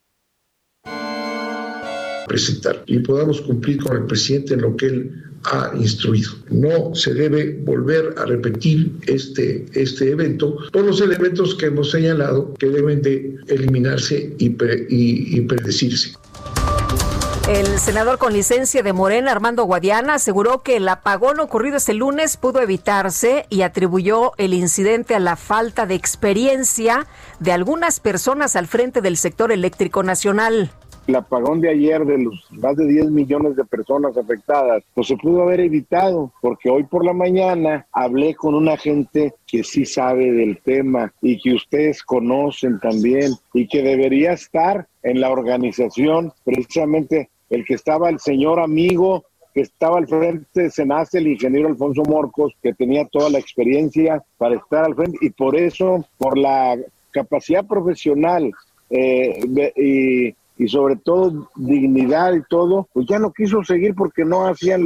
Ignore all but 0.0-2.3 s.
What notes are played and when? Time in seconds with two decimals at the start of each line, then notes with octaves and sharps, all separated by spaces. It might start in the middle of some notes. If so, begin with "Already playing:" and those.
0.86 A3 A#3 D4 F#5 C6
1.83 C#5 E5 F5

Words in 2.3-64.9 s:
presentar y podamos cumplir con el presidente en lo que él ha instruido. No se debe volver a repetir este, este evento por los elementos que hemos señalado que deben de eliminarse y, y, y predecirse. El senador con licencia de Morena, Armando Guadiana, aseguró que el apagón ocurrido este lunes pudo evitarse y atribuyó el incidente a la falta de experiencia de algunas personas al frente del sector eléctrico nacional el apagón de ayer de los más de 10 millones de personas afectadas, pues se pudo haber evitado, porque hoy por la mañana hablé con una gente que sí sabe del tema y que ustedes conocen también y que debería estar en la organización, precisamente el que estaba el señor amigo que estaba al frente de Senace, el ingeniero Alfonso Morcos, que tenía toda la experiencia para estar al frente y por eso, por la capacidad profesional eh, y y sobre todo dignidad y todo, pues ya no quiso seguir porque no hacían